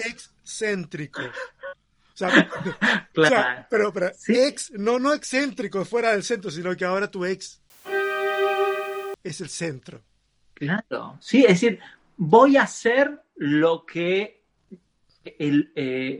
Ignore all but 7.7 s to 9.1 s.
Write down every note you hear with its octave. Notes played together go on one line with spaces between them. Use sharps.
G4 D#5